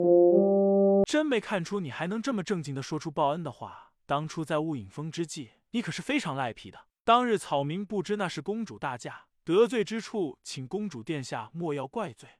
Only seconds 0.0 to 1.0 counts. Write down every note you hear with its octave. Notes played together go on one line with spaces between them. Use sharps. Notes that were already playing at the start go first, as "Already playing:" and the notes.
Already playing: F3
G3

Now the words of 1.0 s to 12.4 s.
真没看出你还能这么正经的说出报恩的话。当初在雾隐峰之际，你可是非常赖皮的。当日草民不知那是公主大驾，得罪之处，请公主殿下莫要怪罪。